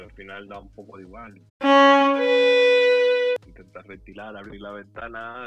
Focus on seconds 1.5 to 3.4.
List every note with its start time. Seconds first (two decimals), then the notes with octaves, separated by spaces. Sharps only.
1.63 C#4
2.18 B4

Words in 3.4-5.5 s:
Intentar ventilar, abrir la ventana,